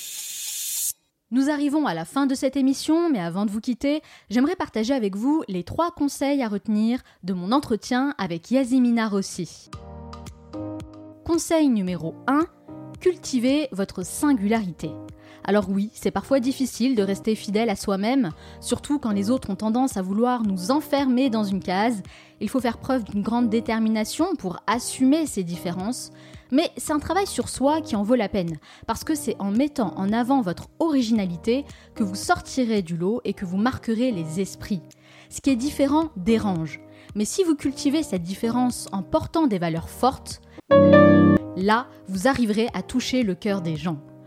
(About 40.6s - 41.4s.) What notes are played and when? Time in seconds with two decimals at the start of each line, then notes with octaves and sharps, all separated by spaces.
40.71 G2 E3 A#3 D4 C#5
40.93 D5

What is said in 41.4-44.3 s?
là, vous arriverez à toucher le cœur des gens.